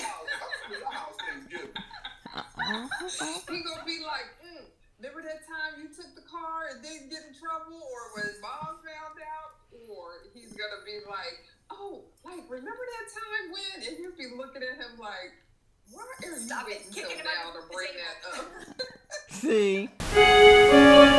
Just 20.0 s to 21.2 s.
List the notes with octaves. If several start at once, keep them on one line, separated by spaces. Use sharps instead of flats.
G#4 F#5
C#4 D5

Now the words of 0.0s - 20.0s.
house. I'm coming to house Thanksgiving. He gonna be like, mm, remember that time you took the car and didn't get in trouble, or when mom found out, or he's gonna be like, oh, like remember that time when, and you'll be looking at him like, why are you Stop it. waiting Kick till now to bring that up? See?